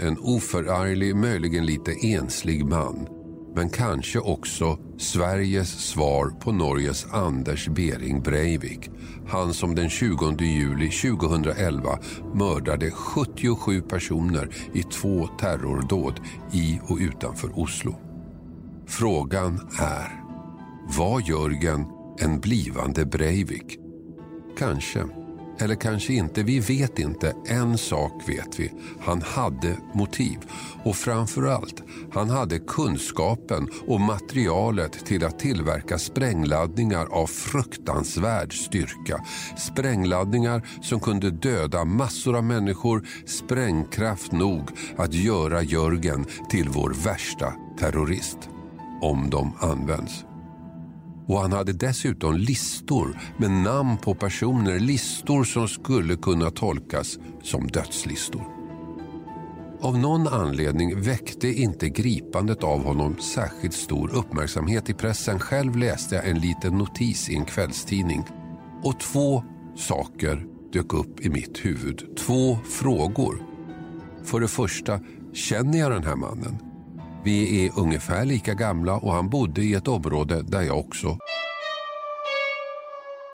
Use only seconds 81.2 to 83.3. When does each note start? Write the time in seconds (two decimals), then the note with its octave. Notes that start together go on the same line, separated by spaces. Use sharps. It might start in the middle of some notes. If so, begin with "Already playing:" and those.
Already playing: D5
81.28 E5
81.61 D#5
82.25 C#5
82.90 C#5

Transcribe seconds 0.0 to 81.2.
en oförarglig, möjligen lite enslig man. Men kanske också Sveriges svar på Norges Anders Bering Breivik. Han som den 20 juli 2011 mördade 77 personer i två terrordåd i och utanför Oslo. Frågan är, var Jörgen en blivande Breivik? Kanske, eller kanske inte, vi vet inte. En sak vet vi. Han hade motiv. Och framförallt, han hade kunskapen och materialet till att tillverka sprängladdningar av fruktansvärd styrka. Sprängladdningar som kunde döda massor av människor, sprängkraft nog att göra Jörgen till vår värsta terrorist. Om de används. Och han hade dessutom listor med namn på personer, listor som skulle kunna tolkas som dödslistor. Av någon anledning väckte inte gripandet av honom särskilt stor uppmärksamhet i pressen. Själv läste jag en liten notis i en kvällstidning. Och två saker dök upp i mitt huvud. Två frågor. För det första, känner jag den här mannen? Vi är ungefär lika gamla och han bodde i ett område där jag också